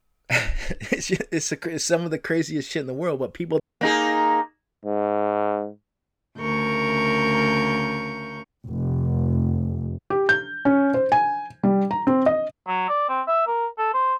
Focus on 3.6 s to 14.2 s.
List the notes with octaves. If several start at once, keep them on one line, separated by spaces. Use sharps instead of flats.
A#3 D#4 G#4
G#2
D2 C#3 A#4 C#6 G6
F1
G4
G6
C#4
C5
G#5
G3
A#5
C4
D#5
F#3
D5
C4
E5
A#4
A4
C5